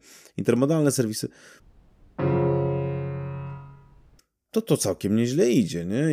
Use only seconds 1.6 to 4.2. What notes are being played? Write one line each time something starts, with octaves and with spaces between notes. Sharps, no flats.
F#2 C#3 F3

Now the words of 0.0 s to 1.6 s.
intermodalne serwisy,